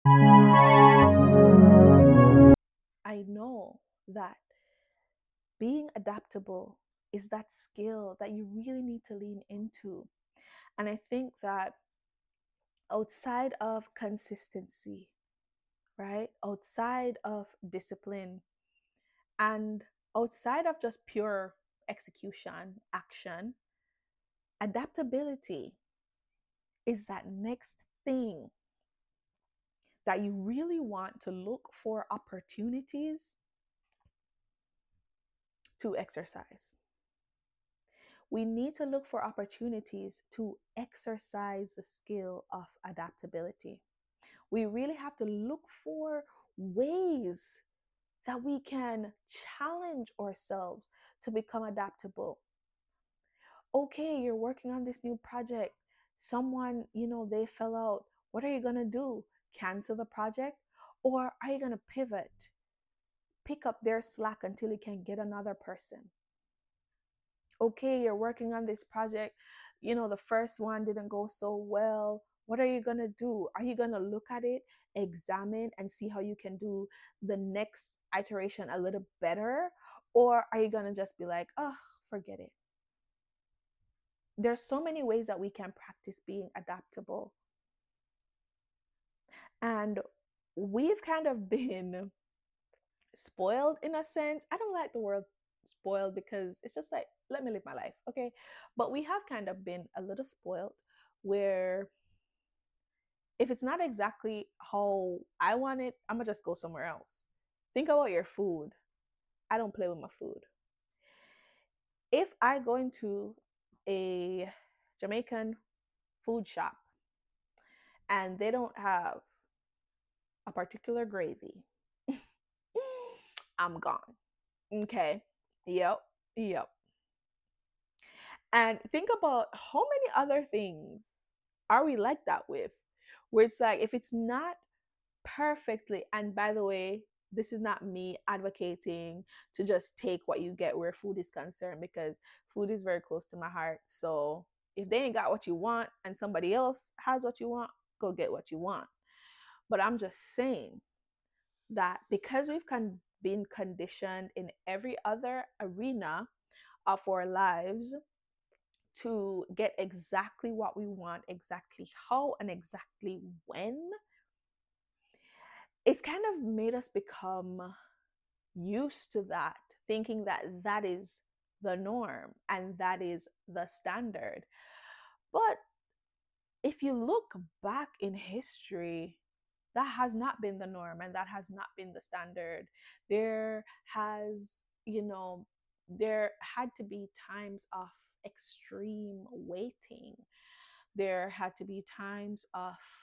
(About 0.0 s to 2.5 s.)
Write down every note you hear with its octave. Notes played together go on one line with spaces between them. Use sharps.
C#3 G#5 B5
G#3
C#3
B5
C#4 A5 C#6
C#3
G#5 B5
G#3
F#2 D#5
C#3
F#2
F#3
F#2
C#3
E2 C#5
B2
C#4